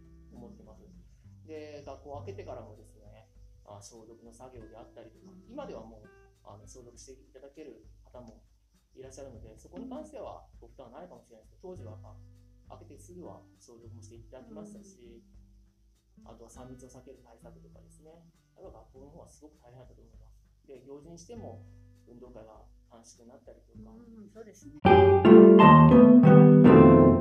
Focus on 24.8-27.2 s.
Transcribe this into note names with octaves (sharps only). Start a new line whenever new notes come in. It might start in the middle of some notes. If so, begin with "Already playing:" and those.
F#2 G4 G#4
G3 A3 F4
D#2 C4 D#5 A5 C6
A3 B3
D#3 G3 B3
F2 B2 D#3 F3 A3 C4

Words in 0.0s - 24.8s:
思ってます。で学校を開けてからもですねあ消毒の作業であったりとか今ではもうあの消毒していただける方もいらっしゃるのでそこに関してはご負担はないかもしれないですけど当時は開けてすぐは消毒もしていただきましたし、あとは3密を避ける対策とかですね。やっぱ学校の方はすごく大変だったと思います。で行事にしても運動会が短縮になったりとか、うん、そうですね。